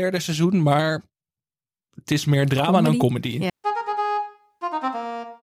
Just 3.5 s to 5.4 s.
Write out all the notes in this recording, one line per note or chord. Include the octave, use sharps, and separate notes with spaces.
G#4
A#4
G#4
G#4
F4
D#4
C4
A#3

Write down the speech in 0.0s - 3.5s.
derde seizoen. Maar het is meer drama dan Comedy?